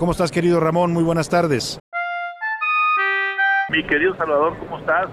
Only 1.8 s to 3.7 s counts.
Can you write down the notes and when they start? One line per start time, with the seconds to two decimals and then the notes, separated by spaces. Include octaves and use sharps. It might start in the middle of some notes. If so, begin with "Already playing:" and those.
1.94 F5
2.42 A5
2.62 D#6
2.98 G4
3.38 G5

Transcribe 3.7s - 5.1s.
Mi querido Salvador, ¿cómo estás?